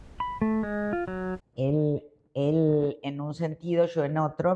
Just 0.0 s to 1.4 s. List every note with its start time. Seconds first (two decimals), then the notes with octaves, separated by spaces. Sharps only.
0.20 B5
0.42 A3
0.63 G#3
0.93 F4
1.08 F#3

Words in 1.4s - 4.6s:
Él, él en un sentido, yo en otro,